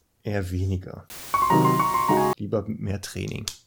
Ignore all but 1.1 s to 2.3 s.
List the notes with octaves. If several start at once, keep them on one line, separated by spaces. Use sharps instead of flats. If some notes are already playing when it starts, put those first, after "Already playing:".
C#6
C6
C3 D#3 F#3 A#5
C6
C#6
C6
C#3 G#3 D#4 F#4 A#5
G#5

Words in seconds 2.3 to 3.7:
Lieber mehr Training,